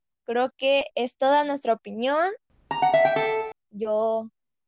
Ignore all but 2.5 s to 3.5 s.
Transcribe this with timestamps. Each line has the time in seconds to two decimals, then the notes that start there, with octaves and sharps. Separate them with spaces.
2.71 A#5
2.82 F#5
2.93 E5
3.05 G5
3.16 A4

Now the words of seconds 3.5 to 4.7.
Yo,